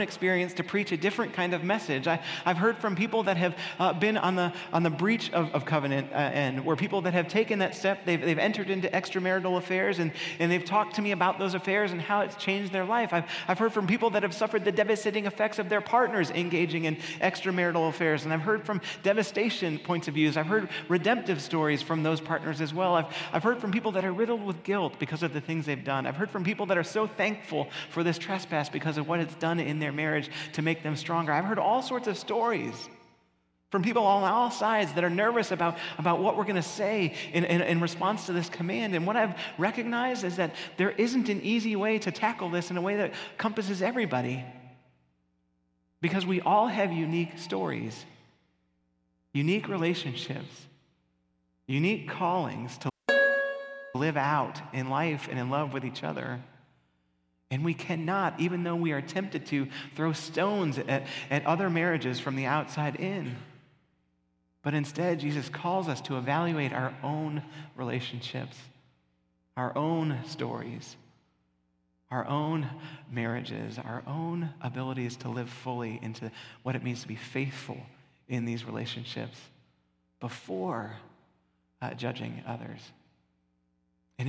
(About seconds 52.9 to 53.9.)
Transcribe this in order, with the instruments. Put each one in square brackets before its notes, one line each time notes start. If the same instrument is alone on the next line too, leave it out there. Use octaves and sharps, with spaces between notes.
[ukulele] C#5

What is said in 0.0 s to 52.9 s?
experience, to preach a different kind of message. I, have heard from people that have uh, been on the, on the breach of, of covenant uh, end, where people that have taken that step, they've, they've entered into extramarital affairs, and, and they've talked to me about those affairs and how it's changed their life. I've, I've heard from people that have suffered the devastating effects of their partners engaging in extramarital affairs, and I've heard from devastation points of views. I've heard redemptive stories from those partners as well. I've, I've heard from people that are riddled with guilt because of the things they've done. I've heard from people that are so thankful for this trespass because of what it's done in their marriage to make them stronger. I've heard all sorts of stories from people on all sides that are nervous about, about what we're going to say in, in, in, response to this command. And what I've recognized is that there isn't an easy way to tackle this in a way that encompasses everybody. Because we all have unique stories, unique relationships, unique callings to